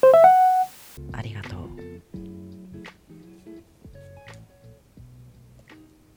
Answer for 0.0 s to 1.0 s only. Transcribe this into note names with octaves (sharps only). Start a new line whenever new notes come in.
C5
E5
F#5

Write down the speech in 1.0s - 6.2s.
ありがとう。